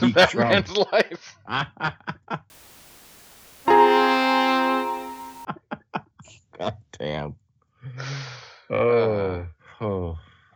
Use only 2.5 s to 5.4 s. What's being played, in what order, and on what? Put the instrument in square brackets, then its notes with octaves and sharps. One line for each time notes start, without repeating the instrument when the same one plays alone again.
[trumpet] C4 [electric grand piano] F4 G#4 [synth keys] A#5